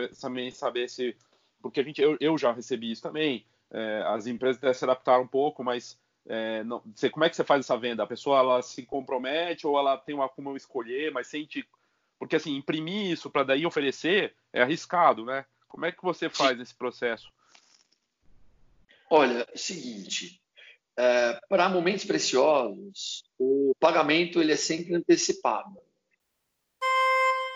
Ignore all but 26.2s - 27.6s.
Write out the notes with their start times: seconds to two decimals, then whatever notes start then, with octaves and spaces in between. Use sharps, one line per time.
26.82 C5 C6